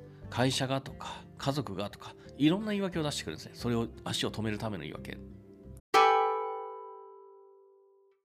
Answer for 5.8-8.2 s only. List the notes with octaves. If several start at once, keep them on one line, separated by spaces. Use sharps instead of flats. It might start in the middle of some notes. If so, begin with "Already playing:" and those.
G4 A4 B4 G5 G#5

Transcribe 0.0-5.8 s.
会社がとか、家族がとか、いろんな言い訳を出してくるんですね。それを足を止めるための言い訳。